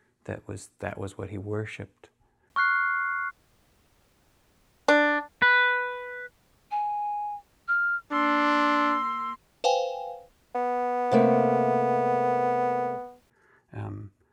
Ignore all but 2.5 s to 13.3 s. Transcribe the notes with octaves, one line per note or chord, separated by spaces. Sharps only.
C#6 F6 F#6 C7
D4
B4
G#5
F6
A#3 D4 C6 E6
B4 C5 F5 G5 G#5
B3
C3 A3 A#3